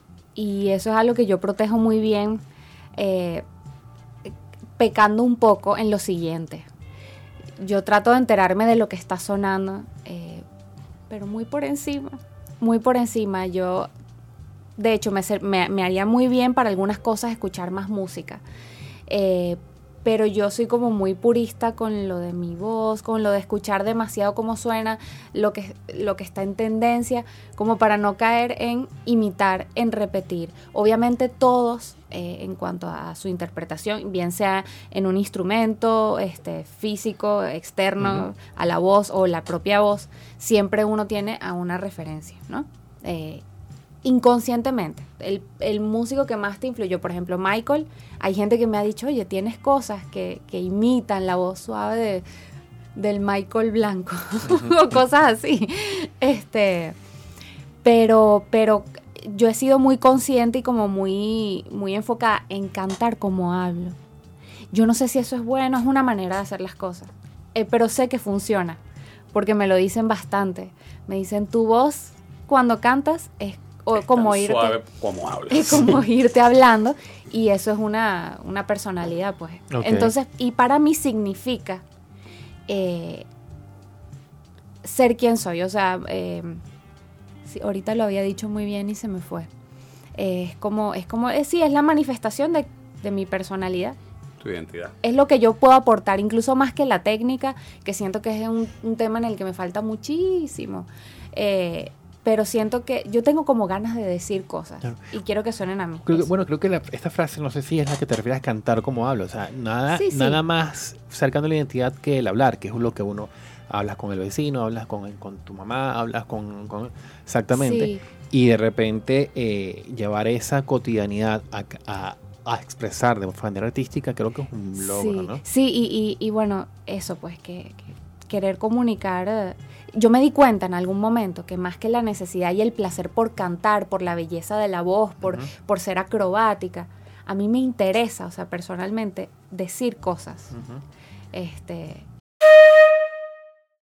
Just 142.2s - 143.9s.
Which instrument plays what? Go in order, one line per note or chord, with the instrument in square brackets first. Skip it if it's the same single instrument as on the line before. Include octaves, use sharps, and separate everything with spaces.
[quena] D#5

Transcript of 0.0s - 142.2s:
Y eso es algo que yo protejo muy bien, pecando un poco en lo siguiente. Yo trato de enterarme de lo que está sonando, pero muy por encima, muy por encima. Yo, de hecho, me, me, haría muy bien para algunas cosas escuchar más música pero yo soy como muy purista con lo de mi voz, con lo de escuchar demasiado cómo suena, lo que, lo que está en tendencia, como para no caer en imitar, en repetir. Obviamente todos, eh, en cuanto a su interpretación, bien sea en un instrumento este, físico, externo, a la voz o la propia voz, siempre uno tiene a una referencia, ¿no? Eh, inconscientemente. El, músico que más te influyó, por ejemplo, Michael, hay gente que me ha dicho, oye, tienes cosas que, imitan la voz suave de, del Michael Blanco, o cosas así. Este, pero, pero yo he sido muy consciente y como muy, muy enfocada en cantar como hablo. Yo no sé si eso es bueno, es una manera de hacer las cosas, eh, pero sé que funciona, porque me lo dicen bastante. Me dicen, tu voz cuando cantas es o como irte. como Es como irte hablando y eso es una, personalidad pues. Entonces y para mí significa eh, ser quien soy. O sea eh, ahorita lo había dicho muy bien y se me fue. Es como es como sí es la manifestación de, mi personalidad. Tu identidad. Es lo que yo puedo aportar incluso más que la técnica que siento que es un, un tema en el que me falta muchísimo. Eh, pero siento que yo tengo como ganas de decir cosas Claro. y quiero que suenen a mí. Creo que- bueno, creo que la- esta frase, no sé si es la que te refieres a cantar como hablo. O sea, nada, Sí, sí. nada más cercano a la identidad que el hablar, que es lo que uno hablas con el vecino, hablas con, con tu mamá, hablas con. con- exactamente. Sí. Y de repente eh, llevar esa cotidianidad a, a- a expresar de manera artística, creo que es un logro, sí, ¿no? sí, y, y- y bueno, eso pues que, que querer comunicar. eh, Yo me di cuenta en algún momento que más que la necesidad y el placer por cantar, por la belleza de la voz, por, por ser acrobática, a mí me interesa, o sea, personalmente, decir cosas. Este